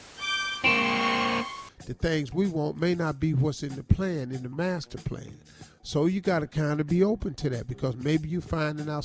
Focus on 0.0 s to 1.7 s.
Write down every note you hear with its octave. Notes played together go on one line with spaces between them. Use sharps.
D6 G6
A#3 C4 C6 C#6 D7 E7